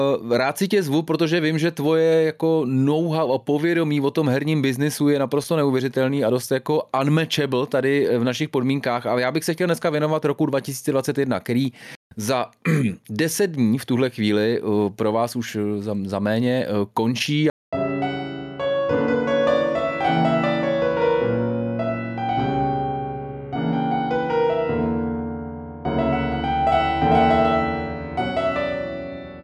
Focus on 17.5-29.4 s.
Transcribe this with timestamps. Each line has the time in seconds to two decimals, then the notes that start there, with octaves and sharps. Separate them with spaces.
17.73 F#2 C#3 G3 E5
18.02 F#5
18.60 C#5
18.89 F#2 D3 A#3 D4 B4
19.08 B4
19.27 C#5
19.47 D5
19.75 E5
20.01 G5
20.04 C#3 E3 A#3 F#5
20.25 E5
20.44 D5
20.63 C#5
20.82 B4
20.97 A#4
21.02 B4
21.21 A#2 F#3 C#4
21.79 E5
22.18 G5
22.29 F#5
22.37 C#2 B2 G3 C#4 G5
23.53 C#3 E3 A#3 D4 F#5
23.73 G5
23.91 F#5
24.11 B4
24.30 A#4
24.50 E5
24.69 E2 D3 A#3 E4
25.85 D2 C#3 F#3 A#3 E4 F#5
25.98 E5
26.13 F#5
26.32 F#5
26.44 G5
26.67 E5
26.72 F#5
27.01 E2 D3 A#3 G5
27.11 E5
27.15 F#5
27.30 E5
27.45 E5
28.17 B2 F#3 C#4 F#5
28.37 E5
28.56 D5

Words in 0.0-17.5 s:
uh, rád si tě zvu, protože vím, že tvoje jako know-how a povědomí o tom herním biznisu je naprosto neuvěřitelný a dost jako unmatchable tady v našich podmínkách a já bych se chtěl dneska věnovat roku 2021, který za 10 dní v tuhle chvíli uh, pro vás už uh, za, za méně uh, končí